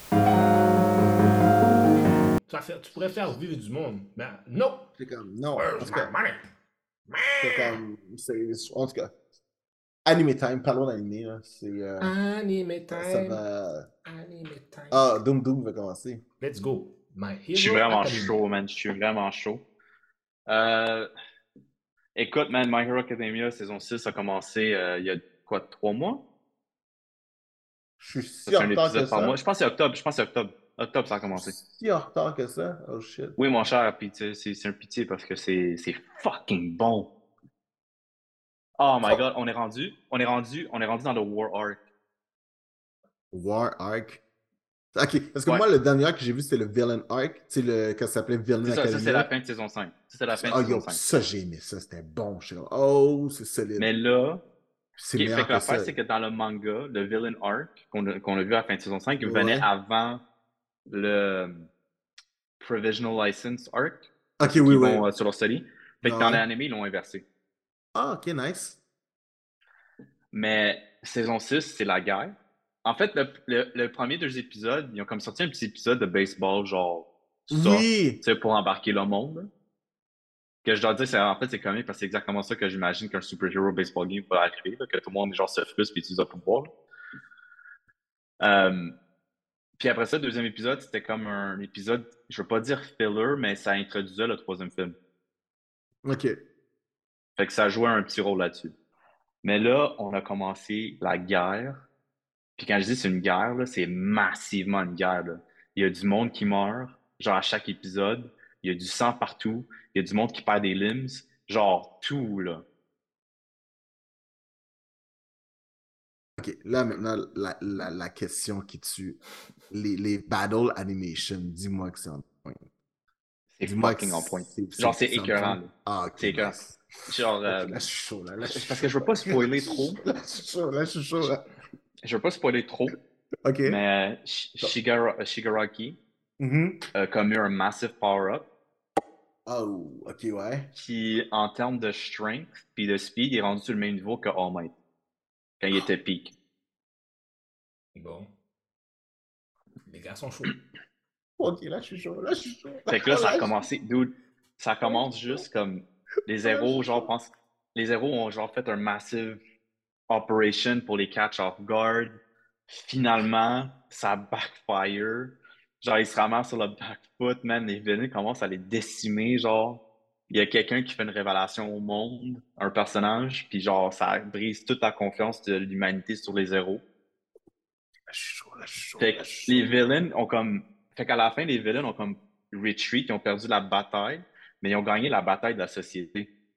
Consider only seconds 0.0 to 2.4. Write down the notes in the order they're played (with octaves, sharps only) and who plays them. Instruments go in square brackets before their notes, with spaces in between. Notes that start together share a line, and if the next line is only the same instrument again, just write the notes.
[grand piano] G#2 F5
F#5
F#3
F5
F#3
F#3
G#2
G#2
G#2 F5
A#3
D#3
F#2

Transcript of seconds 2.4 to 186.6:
Tu, vas faire- tu pourrais faire vivre du monde. Ben, non. C'est comme, non. En Where's tout my cas, money? c'est comme, c'est, en tout cas, Anime Time, parlons d'anime, là. C'est, euh, Anime ça time. va. Anime time. Ah, Doom Doom va commencer. Let's go. My Hero Je suis vraiment chaud, man. Je suis vraiment chaud. Euh, écoute, man, My Hero Academia, saison 6 a commencé euh, il y a quoi, trois mois? Je suis que ça. mois. Je pense que c'est octobre. Je pense que c'est octobre. Octobre, ça a commencé. Si en retard que ça. Oh shit. Oui, mon cher, puis tu sais, c'est c'est un pitié parce que c'est c'est fucking bon. Oh my Oh. god, on est rendu, on est rendu, on est rendu dans le War Arc. War Arc? Ok, parce que Ouais. moi, le dernier arc que j'ai vu, c'était le Villain Arc. Tu sais, le, quand ça s'appelait Villain C'est ça, ça c'est la fin de saison 5. Ça, c'est la fin de Ah, saison yo, 5. ça, j'ai aimé ça. C'était bon. Je oh, c'est solide. Mais là, C'est ok, meilleur fait que que l'affaire, c'est que dans le manga, le villain arc qu'on a, qu'on a vu à la fin de saison 5, il Ouais. venait avant le Provisional License arc. Ok, oui, oui. vont euh, sur leur study. Fait que Ouais. dans l'anime, ils l'ont inversé. Ah, ok, nice. Mais saison 6, c'est la guerre. En fait, le, le, le premier deux épisodes, ils ont comme sorti un petit épisode de baseball, genre, soft, Oui. tu sais, pour embarquer le monde. Que je dois dire, c'est, en fait, c'est comique parce que c'est exactement ça que j'imagine qu'un superhero baseball game va arriver, là, que tout le monde, genre, se frustre et utilise un pouvoir. Euh, puis après ça, le deuxième épisode, c'était comme un épisode, je veux pas dire filler, mais ça introduisait le troisième film. Ok. Fait que ça jouait un petit rôle là-dessus. Mais là, on a commencé la guerre. Puis quand je dis c'est une guerre, là, c'est massivement une guerre. là. Il y a du monde qui meurt, genre à chaque épisode. Il y a du sang partout. Il y a du monde qui perd des limbs. Genre tout, là. Ok, là maintenant, la, la, la question qui tue. Les, les battle animation, dis-moi que c'est en point. C'est Dis-moi que fucking en point. Genre, c'est écœurant. Ah, ok. C'est écœurant. Genre, euh, là, je suis chaud, là. là je suis parce que je veux pas spoiler trop. Là, je suis chaud, là, je suis chaud, là. Je veux pas spoiler trop, Ok. mais euh, Shigara- Shigaraki Mhm. a comme eu un massive power-up. Oh, ok, ouais. qui, en termes de strength puis de speed, est rendu sur le même niveau que All Might. Quand il était peak. Bon. Les gars sont chauds. Ok, là, je suis chaud, là, je suis chaud. Fait que là, ça a commencé, dude, ça commence juste comme les héros, genre, pense, les héros ont genre fait un massive operation pour les catch off guard. Finalement, ça backfire. Genre, ils se ramassent sur le back foot, man. Les villains commencent à les décimer, genre. Il y a quelqu'un qui fait une révélation au monde, un personnage, puis genre, ça brise toute la confiance de l'humanité sur les héros. Fait que les villains ont comme. Fait qu'à la fin, les villains ont comme retreat, ils ont perdu la bataille, mais ils ont gagné la bataille de la société